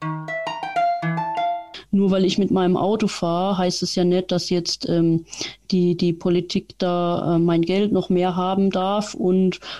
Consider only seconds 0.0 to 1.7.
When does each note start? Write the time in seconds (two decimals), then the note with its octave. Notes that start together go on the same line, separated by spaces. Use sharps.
0.02 D#3
0.28 E5
0.47 A#5
0.63 G5
0.76 F5
1.02 E3
1.17 A5
1.37 F5